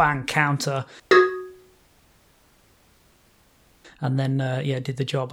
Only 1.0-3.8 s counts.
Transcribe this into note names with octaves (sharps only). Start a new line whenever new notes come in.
F#4 D#6 G#6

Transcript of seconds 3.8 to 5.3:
and then uh, yeah did the job.